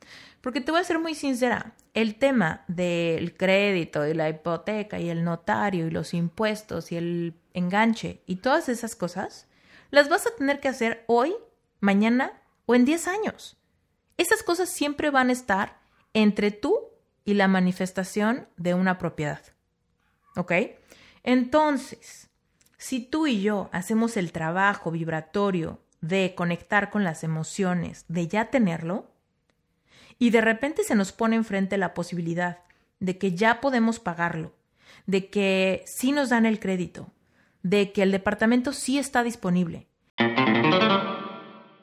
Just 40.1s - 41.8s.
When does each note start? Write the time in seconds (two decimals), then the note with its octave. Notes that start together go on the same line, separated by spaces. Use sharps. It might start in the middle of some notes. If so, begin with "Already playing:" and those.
40.20 A#2
40.38 C3
40.47 A2
40.55 A#2
40.64 D#3
40.72 F#3
40.81 A3
40.90 G3